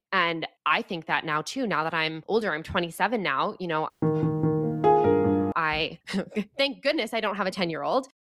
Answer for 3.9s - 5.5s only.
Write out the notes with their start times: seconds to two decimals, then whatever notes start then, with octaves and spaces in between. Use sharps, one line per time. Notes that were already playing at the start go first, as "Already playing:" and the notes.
4.02 D#3
4.23 D#3
4.43 D#3
4.63 A#3
4.84 F4 G#4
5.04 G2 A#4
5.24 G2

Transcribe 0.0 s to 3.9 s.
And I think that now too, now that I'm older, I'm 27 now, you know,